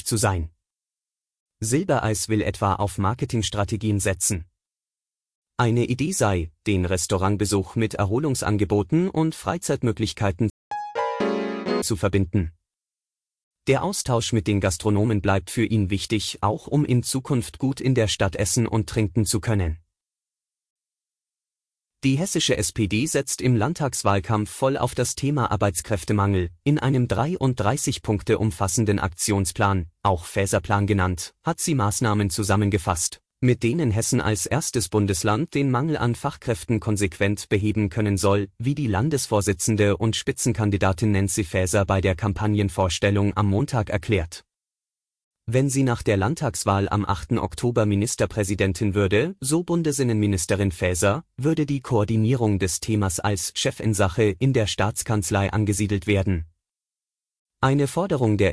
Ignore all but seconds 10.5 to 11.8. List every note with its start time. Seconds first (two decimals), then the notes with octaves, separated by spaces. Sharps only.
10.71 G#5
10.95 A#4 C5 D5 G#5 B5
11.20 G3 A3 C#4 F4 G#4
11.66 F#3 G#3 B3 F4 G#4